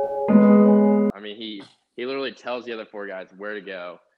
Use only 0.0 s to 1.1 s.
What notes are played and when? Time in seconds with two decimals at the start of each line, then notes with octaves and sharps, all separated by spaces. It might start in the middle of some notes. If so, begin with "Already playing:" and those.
Already playing: G#4 C#5 G#5
0.28 G#3 B3 G#4
0.65 C#5 G#5